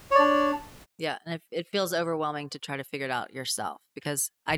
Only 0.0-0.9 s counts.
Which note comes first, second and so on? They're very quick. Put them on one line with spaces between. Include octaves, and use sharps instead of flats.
C#5 D5 D4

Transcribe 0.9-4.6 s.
Yeah, and it, it feels overwhelming to try to figure it out yourself because I